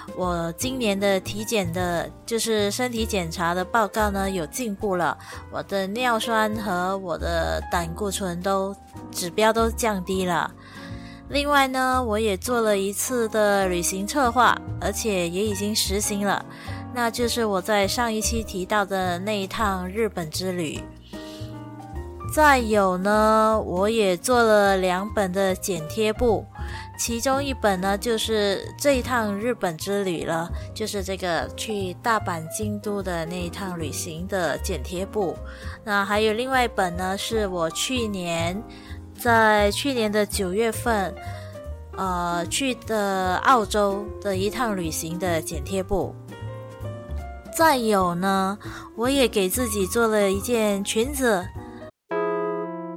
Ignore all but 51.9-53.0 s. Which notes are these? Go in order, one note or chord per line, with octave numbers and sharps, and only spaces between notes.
F3 E4 G#4